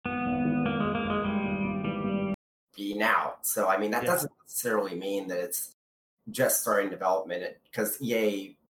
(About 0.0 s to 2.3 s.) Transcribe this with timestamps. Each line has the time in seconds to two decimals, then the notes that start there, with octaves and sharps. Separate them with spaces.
0.06 G#1 B3
0.26 G#1
0.45 E3
0.65 G#1 A#3
0.80 G#1 G#3
0.95 A#3
1.05 G#1
1.10 G#3
1.24 G#1 G3
1.45 G#1
1.64 G#1
1.84 E3 G3
2.04 G2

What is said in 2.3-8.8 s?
being out. So I mean that Yeah. doesn't necessarily mean that it's just starting development because EA